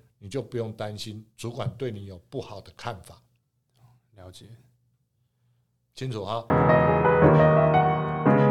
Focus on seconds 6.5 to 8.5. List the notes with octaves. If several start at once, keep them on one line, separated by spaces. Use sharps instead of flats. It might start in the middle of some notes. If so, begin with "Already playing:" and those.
Already playing: E1 E2 C#3 G#3 B3
D#5
G#4
B4
D#2 D#3 A#3 C#5
D#5
E5
F#5
C#3 G#3 B3